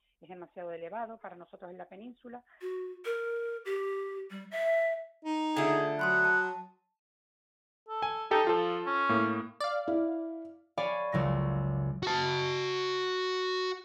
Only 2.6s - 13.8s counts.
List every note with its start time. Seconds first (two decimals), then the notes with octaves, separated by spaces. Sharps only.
2.61 F#4
3.05 A#4
3.65 G4
4.31 G3
4.51 E5
5.25 D#4
5.57 D3 A3 D4 F4 G#4 A4
5.99 F#3 F#5 B5 C6 D#6
6.25 A5
7.88 A4
8.02 G#5
8.31 D#4 G4 A4
8.47 F3 F4 A4
8.86 C#4
9.09 A2 A#3
9.60 D5 F5
9.88 E4
10.77 C#5 D5 F5 G#5 B5 D6
11.12 F#1 C#2 C#3 F#3 A#6
12.03 F#4 A5